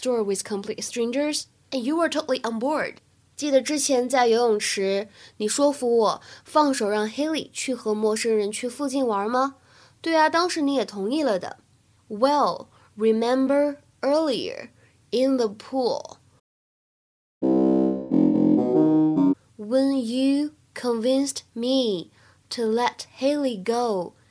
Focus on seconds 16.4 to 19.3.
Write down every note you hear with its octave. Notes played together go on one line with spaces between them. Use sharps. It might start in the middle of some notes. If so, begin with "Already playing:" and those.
C2
F1
F1
B2
D#3
F#2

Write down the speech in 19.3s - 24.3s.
when you convinced me to let Haley go